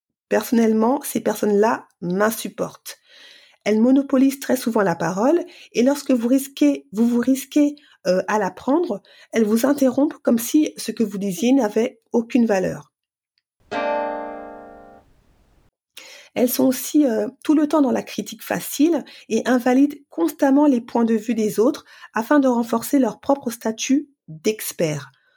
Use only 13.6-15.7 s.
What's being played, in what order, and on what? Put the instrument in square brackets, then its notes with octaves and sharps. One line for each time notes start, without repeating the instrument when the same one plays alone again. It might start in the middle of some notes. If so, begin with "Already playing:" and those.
[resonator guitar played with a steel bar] G#3 A#3 C4 D4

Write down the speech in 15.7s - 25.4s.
Elles sont aussi euh, tout le temps dans la critique facile et invalident constamment les points de vue des autres afin de renforcer leur propre statut d'expert.